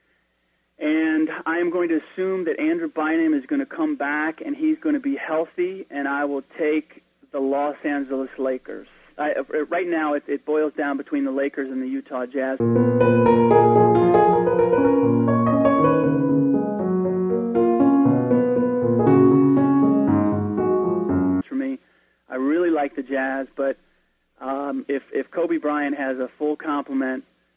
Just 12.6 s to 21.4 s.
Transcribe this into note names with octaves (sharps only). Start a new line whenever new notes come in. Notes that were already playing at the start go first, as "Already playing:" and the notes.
Already playing: A#2
B3
A#2 B4
A#2 A#4
A#2 G#4
F3 G#4
F4
F3
G#4
F3
A#4
B4
F3
A#4
B4
C#4
A#4
A#2
A#3 C#5
D#5
C#4
C#5
D#3
B4
C#3 B4
C#3
G#3
F#3
F#3
A#3
A#3 F4
C#4
B2
B3
B3
A#2
G#4
C#3 F#4
C#3
C#4
G#3
G#2
G#2
G#3 F#4
F3
F#2